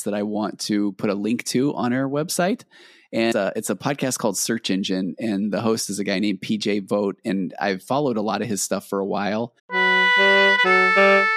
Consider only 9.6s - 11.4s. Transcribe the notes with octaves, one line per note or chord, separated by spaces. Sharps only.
F#3 B4
G3
B4
F#3 A4
G3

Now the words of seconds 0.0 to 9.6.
that I want to put a link to on our website. And uh, it's a podcast called Search Engine, and the host is a guy named PJ Vogt. And I've followed a lot of his stuff for a while.